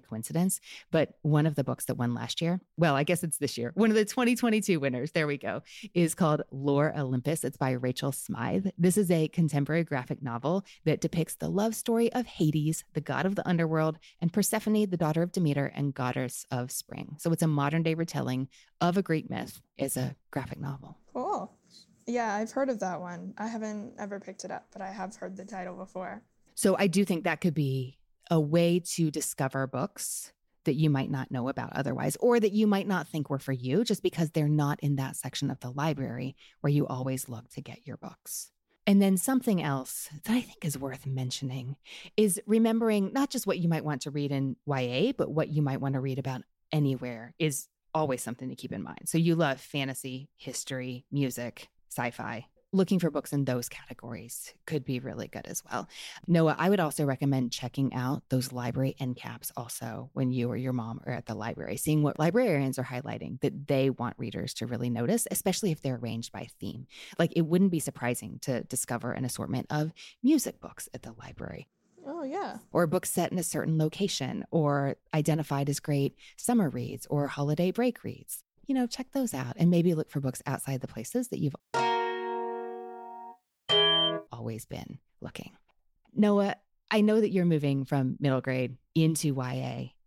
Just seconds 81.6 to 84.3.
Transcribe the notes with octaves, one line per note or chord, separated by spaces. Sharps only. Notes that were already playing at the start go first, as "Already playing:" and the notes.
A#3 F#4 A#4
E3 G#3 G7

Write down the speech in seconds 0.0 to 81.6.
coincidence, but one of the books that won last year, well, I guess it's this year, one of the 2022 winners, there we go, is called Lore Olympus. It's by Rachel Smythe. This is a contemporary graphic novel that depicts the love story of Hades, the god of the underworld, and Persephone, the daughter of Demeter and goddess of spring. So it's a modern day retelling of a Greek myth as a graphic novel. Cool. Yeah, I've heard of that one. I haven't ever picked it up, but I have heard the title before. So I do think that could be a way to discover books that you might not know about otherwise, or that you might not think were for you just because they're not in that section of the library where you always look to get your books. And then something else that I think is worth mentioning is remembering not just what you might want to read in YA, but what you might want to read about anywhere is always something to keep in mind. So you love fantasy, history, music, sci fi. Looking for books in those categories could be really good as well. Noa, I would also recommend checking out those library end caps also when you or your mom are at the library, seeing what librarians are highlighting that they want readers to really notice, especially if they're arranged by theme. Like it wouldn't be surprising to discover an assortment of music books at the library. Oh, yeah. Or books set in a certain location or identified as great summer reads or holiday break reads. you know, check those out and maybe look for books outside the places that you've